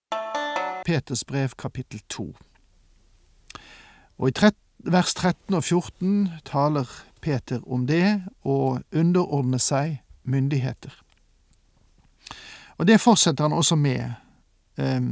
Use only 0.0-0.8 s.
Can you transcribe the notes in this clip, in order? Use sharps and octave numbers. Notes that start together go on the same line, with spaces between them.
A3
D4
F#3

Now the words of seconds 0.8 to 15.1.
Peters brev kapittel 2. Og i vers 13 og 14 taler Peter om det å underordne seg myndigheter. Og det fortsetter han også med